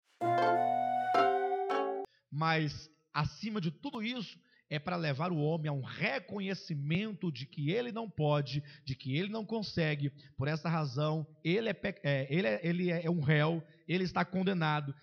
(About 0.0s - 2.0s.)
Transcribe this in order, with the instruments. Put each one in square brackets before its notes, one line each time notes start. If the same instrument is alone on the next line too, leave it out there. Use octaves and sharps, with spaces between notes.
[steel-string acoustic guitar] B2 F5 [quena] F4
[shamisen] A4 C5
[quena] F#5
[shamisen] C4 F5 [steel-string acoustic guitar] G4
[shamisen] A3 C#4